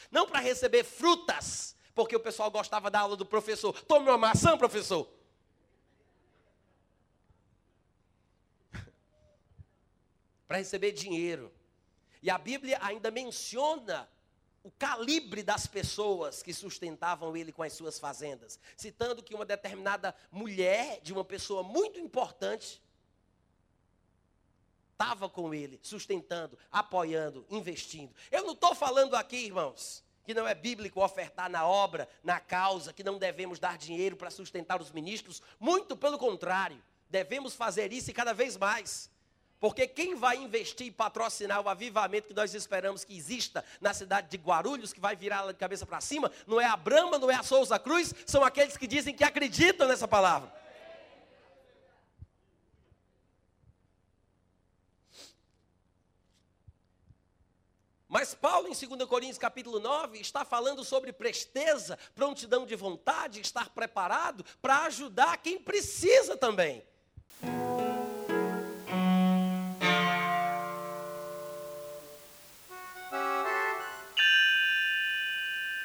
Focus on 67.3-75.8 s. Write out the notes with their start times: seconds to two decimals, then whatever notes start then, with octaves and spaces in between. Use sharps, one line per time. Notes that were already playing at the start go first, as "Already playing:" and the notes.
67.43 E2 A#2 B3 B4
67.79 A3 G#4
68.29 F#3 A3 E4 G#4 A#4 B5
68.87 F#3
69.81 D3 F3
72.70 F#4
72.95 F#5
73.12 C#4 G4 E5 F#5 E6
73.45 F#4 G4 A4 E5 A5 C6
73.80 F#6
74.17 G6 A6 D#7 F7 F#7